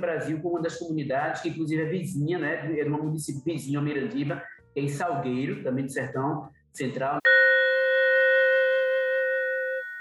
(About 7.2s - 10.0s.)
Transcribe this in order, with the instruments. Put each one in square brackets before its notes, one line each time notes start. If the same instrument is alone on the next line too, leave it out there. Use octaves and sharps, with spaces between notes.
[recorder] C5 [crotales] F#6 A#6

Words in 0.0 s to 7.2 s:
Brasil com uma das comunidades, que inclusive é vizinha, né, é uma município vizinho, Mirandiba, é em Salgueiro, também do Sertão Central,